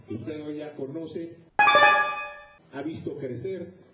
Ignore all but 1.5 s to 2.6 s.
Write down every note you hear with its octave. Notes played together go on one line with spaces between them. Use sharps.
G#5
D6
D5
G#5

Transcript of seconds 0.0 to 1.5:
usted hoy ya conoce,